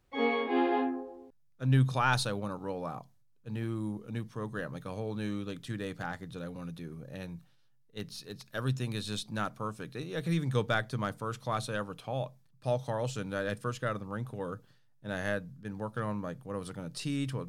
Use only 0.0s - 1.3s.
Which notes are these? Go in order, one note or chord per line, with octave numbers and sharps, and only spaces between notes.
A#3 C#4 G#4 C#6
C4 F4 G#4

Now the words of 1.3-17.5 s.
a new class I want to roll out, a new a new program, like a whole new like two day package that I want to do, and it's it's everything is just not perfect. I could even go back to my first class I ever taught, Paul Carlson. I, I first got out of the Marine Corps and I had been working on like what I was going to teach, what was